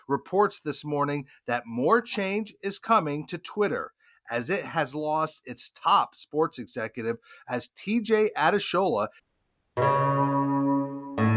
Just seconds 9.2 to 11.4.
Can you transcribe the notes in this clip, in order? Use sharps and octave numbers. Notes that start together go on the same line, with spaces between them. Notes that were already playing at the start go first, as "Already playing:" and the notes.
B2
C#3
A2